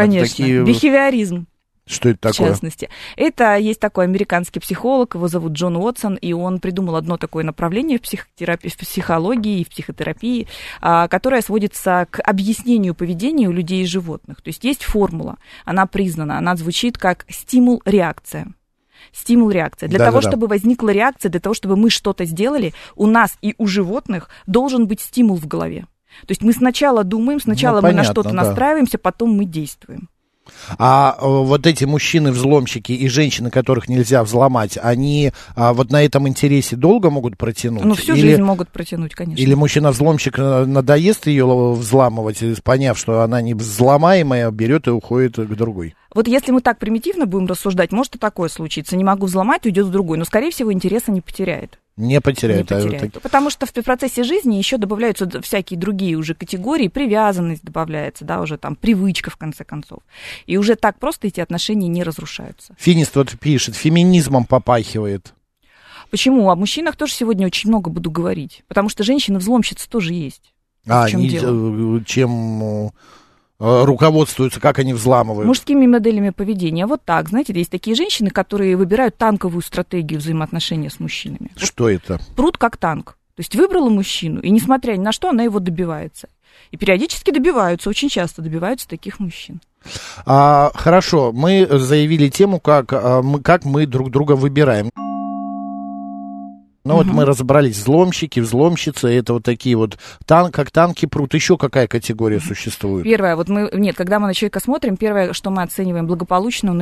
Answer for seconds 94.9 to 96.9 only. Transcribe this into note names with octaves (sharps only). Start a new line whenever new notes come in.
G#3 C#4 F5